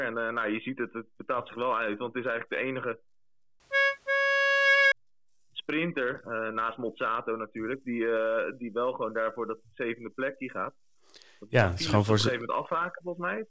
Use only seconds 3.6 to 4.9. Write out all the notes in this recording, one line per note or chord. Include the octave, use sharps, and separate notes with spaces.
C#5
C#5